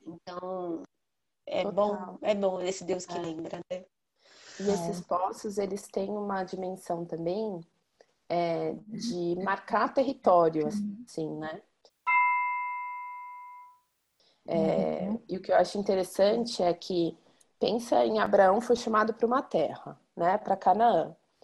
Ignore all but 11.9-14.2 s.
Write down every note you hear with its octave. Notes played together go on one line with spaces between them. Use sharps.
B5 E6 C7 E7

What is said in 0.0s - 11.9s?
Então, é Total. bom, é bom esse Deus que é. lembra, né? E esses é. poços, eles têm uma dimensão também é, de marcar território, assim, né?